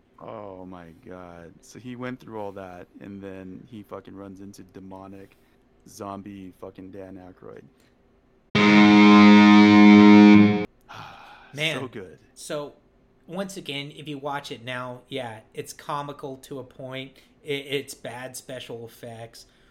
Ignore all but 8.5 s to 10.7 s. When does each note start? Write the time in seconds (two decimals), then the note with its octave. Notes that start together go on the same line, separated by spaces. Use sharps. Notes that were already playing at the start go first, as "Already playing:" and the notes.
8.56 G#2 G#3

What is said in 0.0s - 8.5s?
Oh my god! So he went through all that, and then he fucking runs into demonic, zombie fucking Dan Aykroyd.